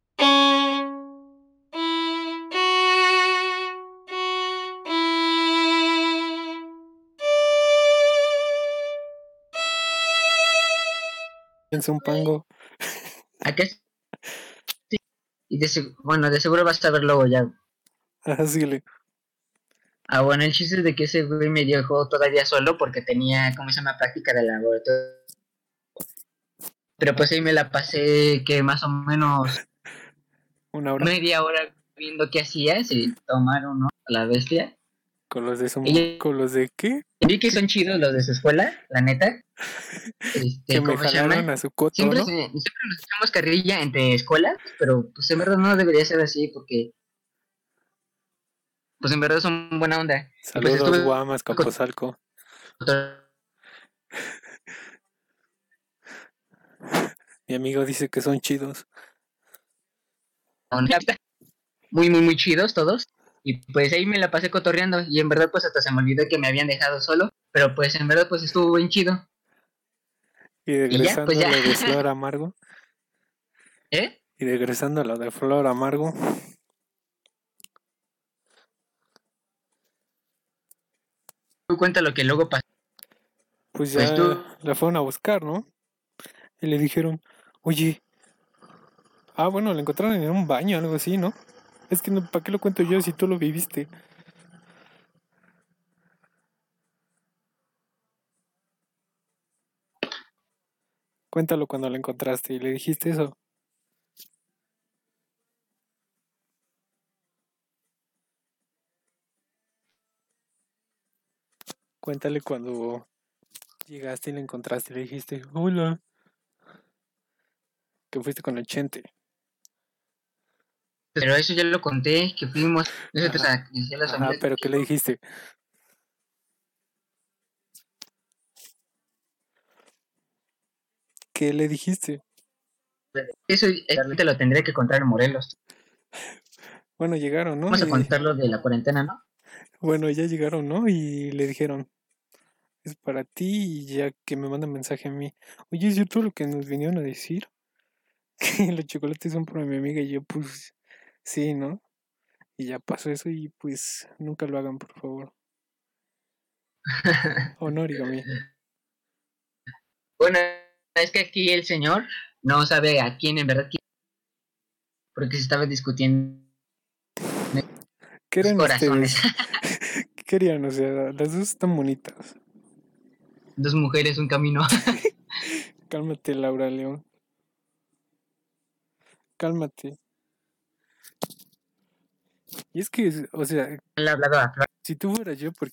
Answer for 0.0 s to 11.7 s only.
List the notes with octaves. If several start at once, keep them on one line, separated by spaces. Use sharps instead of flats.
C#4
E4
F#4
F#4
E4
D5
E5